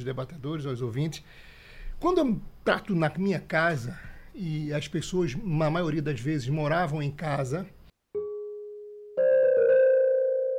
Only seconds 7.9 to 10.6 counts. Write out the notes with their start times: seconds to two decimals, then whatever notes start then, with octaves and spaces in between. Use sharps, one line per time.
8.15 G#4
9.17 C5 D5
9.31 C5
9.43 B4
9.57 A#4
9.69 C5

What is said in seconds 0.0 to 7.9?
debatedores, aos ouvintes. Quando eu trato na minha casa, e as pessoas, na maioria das vezes, moravam em casa,